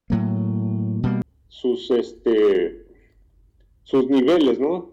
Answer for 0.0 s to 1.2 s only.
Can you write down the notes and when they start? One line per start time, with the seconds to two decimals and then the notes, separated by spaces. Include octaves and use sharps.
0.10 A2 F#3 A#3
1.03 B2 G3 A#3